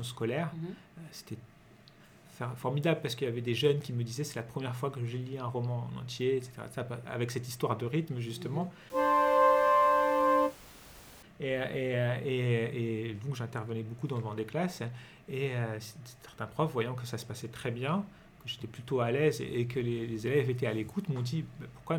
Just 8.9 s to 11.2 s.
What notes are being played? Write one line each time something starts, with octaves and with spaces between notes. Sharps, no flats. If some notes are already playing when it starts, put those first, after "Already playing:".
D4 C5